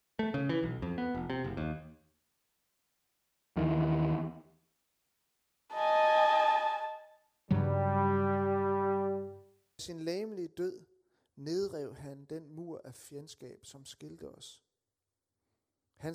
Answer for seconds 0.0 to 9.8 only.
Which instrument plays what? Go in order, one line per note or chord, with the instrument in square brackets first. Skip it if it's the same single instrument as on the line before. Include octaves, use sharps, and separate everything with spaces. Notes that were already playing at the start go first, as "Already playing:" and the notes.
[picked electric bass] A3
C#3
E3
B1
F2
B3
F1
C3
F#1
D#2
D#2 D#3 E3
[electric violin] D#5 G#5 [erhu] A5
[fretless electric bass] G2 C#3 F#3 [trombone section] G3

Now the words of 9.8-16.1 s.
sin læmelige død nedrev han den mur af fjendskab, som skilte os. Han